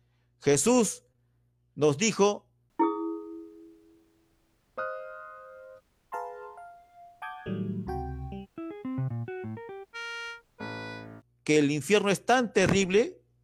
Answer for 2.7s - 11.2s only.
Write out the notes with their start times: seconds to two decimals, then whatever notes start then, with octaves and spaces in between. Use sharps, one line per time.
2.79 E4 G#4 D#6
4.77 C5 D#5 D#6 F6 F#6
6.12 G#4 B4 F5 A5 A#5 C6
6.57 F5
7.22 F#5 A5 D6 D#6 G6 G#6
7.46 A2 D#3 F#3 G3 A3
7.86 C#2 C3 F#4 G5
8.32 G3
8.58 E4
8.71 G#4
8.85 C4
8.98 C3
9.10 A#2
9.28 F#4
9.44 A2
9.57 A#4
9.69 G4
9.94 A#4
10.60 A1 B4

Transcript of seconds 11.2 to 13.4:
que el infierno es tan terrible